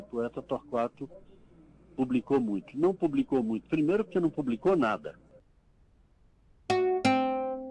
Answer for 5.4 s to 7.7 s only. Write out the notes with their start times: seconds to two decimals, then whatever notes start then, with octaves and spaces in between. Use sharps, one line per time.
6.70 F#4
7.05 C4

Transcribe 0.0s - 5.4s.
poeta, Torquato publicou muito. Não publicou muito. Primeiro porque não publicou nada.